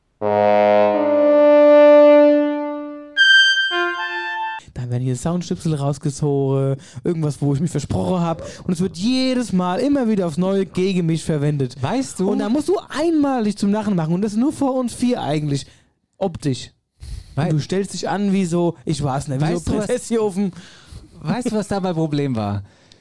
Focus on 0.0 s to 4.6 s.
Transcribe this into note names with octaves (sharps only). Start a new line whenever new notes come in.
G#2
D4
G6
F4
A5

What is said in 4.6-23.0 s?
Dann werden hier Soundstipsel rausgezogen, irgendwas, wo ich mich versprochen habe. Und es wird jedes Mal immer wieder aufs Neue gegen mich verwendet. Weißt du? Und dann musst du einmal dich zum Lachen machen. Und das nur vor uns vier eigentlich. Optisch. Wei- Und du stellst dich an wie so, ich weiß nicht, wie Weißt so du, Weißt du, was da mein Problem war?